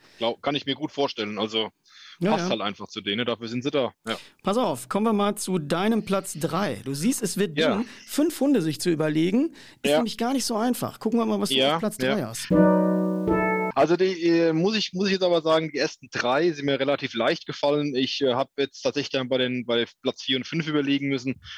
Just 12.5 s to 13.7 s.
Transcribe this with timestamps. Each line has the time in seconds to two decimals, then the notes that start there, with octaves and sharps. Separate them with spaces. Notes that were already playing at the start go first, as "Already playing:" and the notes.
12.51 F#3 D#4 B4 D5
13.27 E4 A4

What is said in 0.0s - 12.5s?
Glaub, kann ich mir gut vorstellen. Also ja, passt ja. halt einfach zu denen, dafür sind sie da. Ja. Pass auf, kommen wir mal zu deinem Platz 3. Du siehst, es wird ja. dünn, fünf Hunde sich zu überlegen, ist nämlich gar nicht so einfach. Gucken wir mal, was du auf Platz 3 hast.